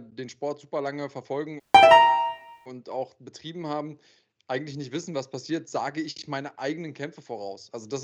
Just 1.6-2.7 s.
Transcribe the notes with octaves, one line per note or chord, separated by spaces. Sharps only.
G5
E5
A#5